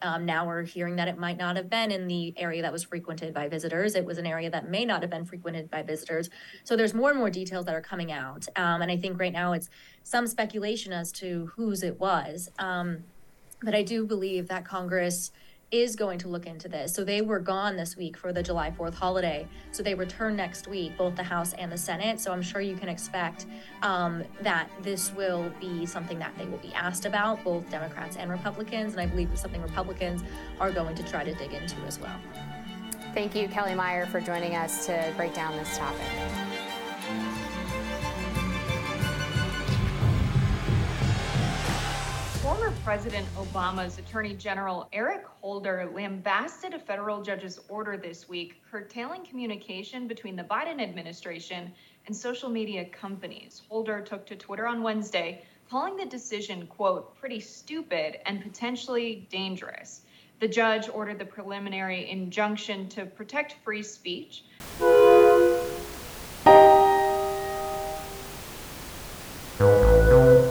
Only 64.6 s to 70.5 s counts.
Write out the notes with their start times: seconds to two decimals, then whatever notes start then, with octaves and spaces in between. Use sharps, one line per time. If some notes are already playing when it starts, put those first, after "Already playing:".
64.82 F4 G#4 B4
66.46 G4 D#5 G5 A#5
69.60 G#2 B4
69.82 A1
70.11 C3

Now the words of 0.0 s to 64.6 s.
Um, now we're hearing that it might not have been in the area that was frequented by visitors. It was an area that may not have been frequented by visitors. So there's more and more details that are coming out. Um, and I think right now it's some speculation as to whose it was. Um, but I do believe that Congress is going to look into this. So they were gone this week for the July 4th holiday. So they return next week, both the House and the Senate. So I'm sure you can expect um, that this will be something that they will be asked about, both Democrats and Republicans. And I believe it's something Republicans are going to try to dig into as well. Thank you, Kellie Meyer, for joining us to break down this topic. Former President Obama's Attorney General Eric Holder lambasted a federal judge's order this week curtailing communication between the Biden administration and social media companies. Holder took to Twitter on Wednesday, calling the decision, quote, pretty stupid and potentially dangerous. The judge ordered the preliminary injunction to protect free speech,